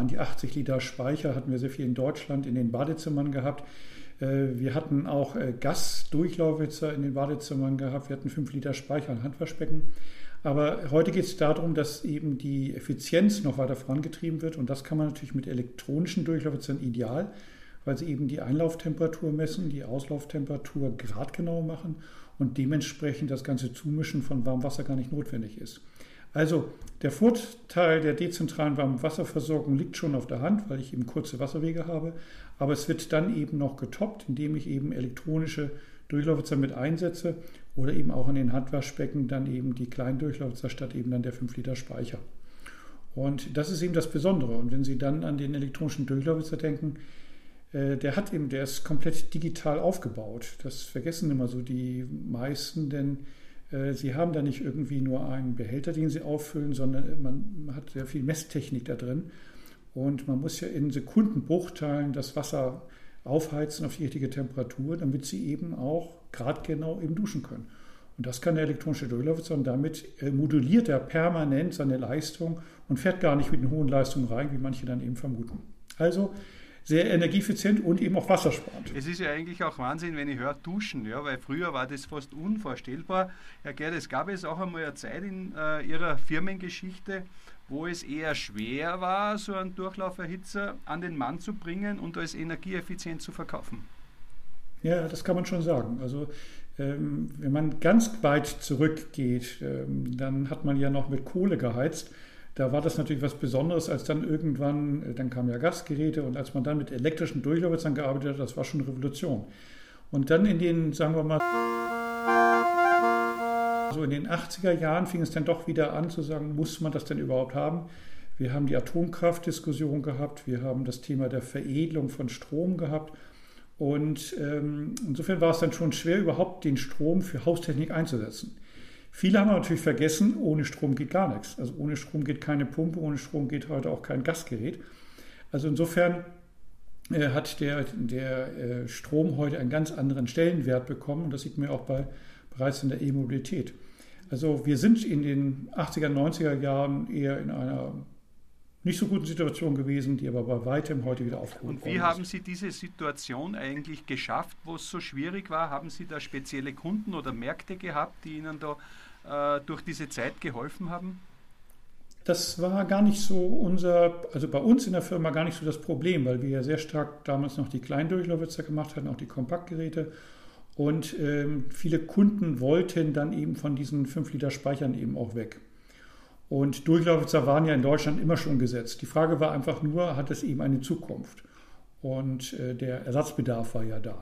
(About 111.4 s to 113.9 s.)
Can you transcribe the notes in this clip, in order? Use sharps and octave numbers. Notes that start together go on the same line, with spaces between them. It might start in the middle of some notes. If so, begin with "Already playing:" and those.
Already playing: F4 F5
A#3
A#3
F4 G5
F5
F4
F5
G5
F5
A#3 F5
A#3